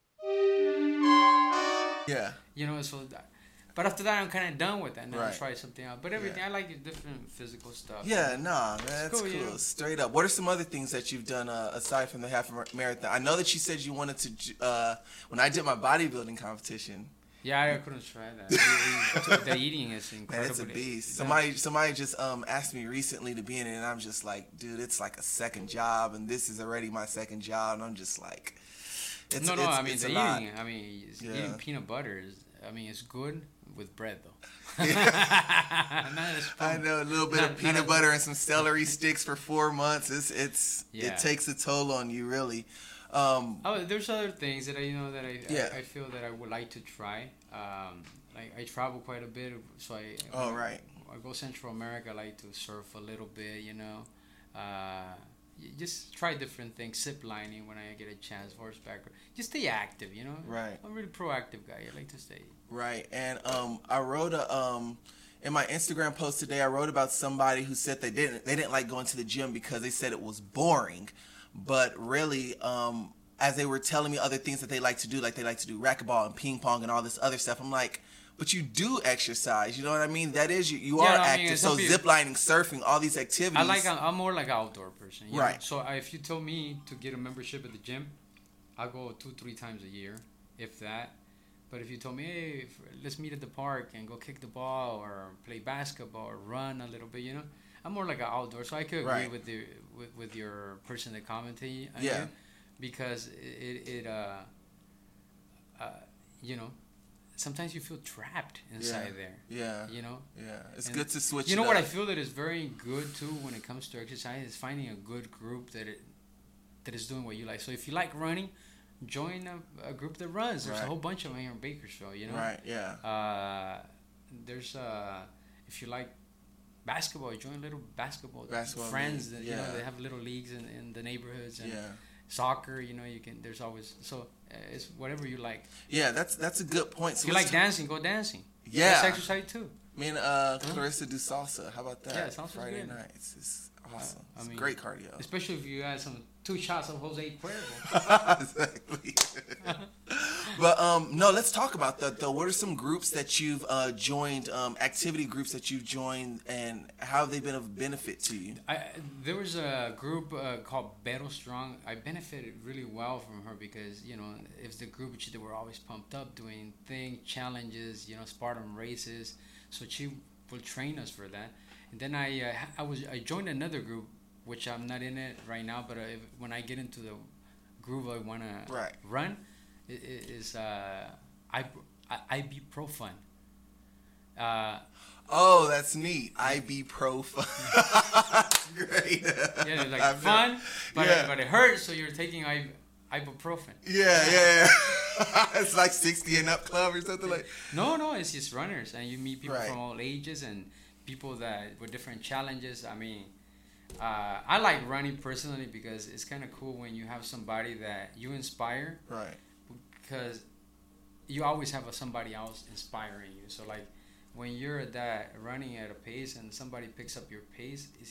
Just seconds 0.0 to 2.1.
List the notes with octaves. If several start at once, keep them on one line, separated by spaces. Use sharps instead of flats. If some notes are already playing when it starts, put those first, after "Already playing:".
G4 D#5
D4
C#5 G5 C6
D#4 F#4 D5 D6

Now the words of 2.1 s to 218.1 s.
Yeah, you know so that, but after that i'm kind of done with that and then i'll try something out but everything Yeah. i like different physical stuff yeah, nah, man, that's cool, cool. yeah. Straight up. What are some other things that you've done uh, aside from the half marathon? I know that you said you wanted to. Uh, when I did my bodybuilding competition, yeah i couldn't try that the eating is Man, incredible it's a beast. Somebody somebody just um asked me recently to be in it, and I'm just like, dude, it's like a second job, and this is already my second job, and I'm just like, it's no no it's, i mean the a lot. eating i mean Yeah. eating peanut butter is i mean it's good with bread though Not. I know a little bit Not- of not peanut a- butter and some celery sticks for four months. It's it's Yeah. it takes a toll on you, really. Um, Oh, there's other things that I you know that I, Yeah. I I feel that I would like to try. Um, like I travel quite a bit, so I Oh, when right. I go Central America. I like to surf a little bit, you know. Uh, y- just try different things. Zip lining when I get a chance, horseback. Just stay active, you know. Right. I'm a really proactive guy. I like to stay. Right, and um, I wrote a um, in my Instagram post today. I wrote about somebody who said they didn't they didn't like going to the gym because they said it was boring, but really, um, as they were telling me other things that they like to do, like they like to do racquetball and ping pong and all this other stuff. I'm like, but you do exercise. You know what I mean? That is you. You Yeah, are no, I mean, active. so ziplining, surfing, all these activities. I like. I'm, I'm more like an outdoor person. know? Right. So I, if you tell me to get a membership at the gym, I'll go two, three times a year, if that. But if you told me, hey, let's meet at the park and go kick the ball or play basketball or run a little bit, you know, I'm more like an outdoor. So I could agree Right. with the with, with your person that commented Yeah. you, because it it uh, uh, you know, sometimes you feel trapped inside there. yeah, You know, yeah. It's And good to switch. you know what I feel that is very good too when it comes to exercise is finding a good group that it that is doing what you like. So if you like running, join a, a group that runs. There's Right. a whole bunch of them here in Bakersfield. You know, Right. Yeah. uh, there's uh, if you like basketball, join a little basketball, Basketball friends. league, That, you know, they have little leagues in, in the neighborhoods and Yeah. soccer. You know, you can. There's always so Uh, it's whatever you like. Yeah. That's that's a good point. So If you like talk- dancing, go dancing. Yeah. That's exercise too. Me and uh, Huh? Clarissa do salsa. How about that? Yeah, salsa's Friday good. nights. It's uh, awesome. I it's mean, great cardio. Especially if you add some two shots of Jose Cuervo. exactly. but um, no, let's talk about that though. What are some groups that you've uh, joined? Um, activity groups that you've joined, and how have they been of benefit to you? I, there was a group uh, called Battle Strong. I benefited really well from her because you know it was the group which they were always pumped up doing thing challenges, you know, Spartan races. So she will train us for that. And then I uh, I was I joined another group which I'm not in it right now, but if, when I get into the groove I want to run, it, it is uh, I, I ibuprofen. Uh, Oh, that's neat. IB Pro Fun. Great. Yeah, it's like I've fun, never- but yeah. it, but it hurts, so you're taking ib- ibuprofen. Yeah, yeah, yeah. it's like 60 and up club or something like. No, no, it's just runners, and you meet people Right. from all ages and people that with different challenges. I mean, uh, I like running personally because it's kind of cool when you have somebody that you inspire Right. because you always have a, somebody else inspiring you. So like when you're at that running at a pace and somebody picks up your pace, is